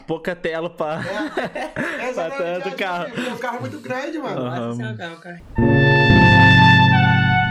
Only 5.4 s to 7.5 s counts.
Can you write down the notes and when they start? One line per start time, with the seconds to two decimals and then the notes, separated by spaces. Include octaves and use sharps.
5.58 A#2 C#3 A5
6.10 G#2 C3 F3
6.94 F#5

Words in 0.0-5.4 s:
Pouca tela pra. É, exatamente, tanto é, carro. Porque os carros muito grandes, mano. Aham. Nossa, senhora, cara, um carrinho.